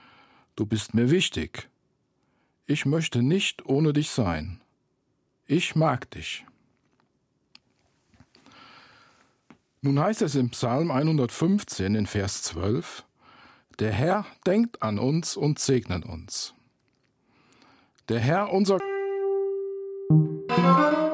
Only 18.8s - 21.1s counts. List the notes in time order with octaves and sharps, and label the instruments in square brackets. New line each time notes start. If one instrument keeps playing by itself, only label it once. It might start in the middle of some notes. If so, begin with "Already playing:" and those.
Already playing: [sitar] G4
[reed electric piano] D#3
[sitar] A#3
[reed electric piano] F3
[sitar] C4
D4
D#4